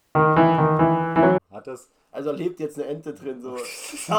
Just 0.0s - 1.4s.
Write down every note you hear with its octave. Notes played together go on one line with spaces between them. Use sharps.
D#3
E3
D#3
E3
E3
F#3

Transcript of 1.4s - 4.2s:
Hat das. Also lebt jetzt eine Ente drin, so.